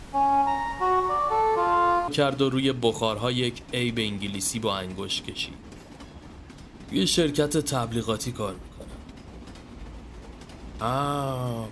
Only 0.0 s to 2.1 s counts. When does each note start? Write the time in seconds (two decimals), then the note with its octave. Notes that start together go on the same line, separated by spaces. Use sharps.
0.14 C#4
0.47 A#5
0.81 F#4
1.09 D5
1.30 A4
1.57 F4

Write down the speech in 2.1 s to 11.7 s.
کرد و روی بخارها یک ای به انگلیسی با انگشت کشید. یه شرکت تبلیغاتی کار می‌کنم آه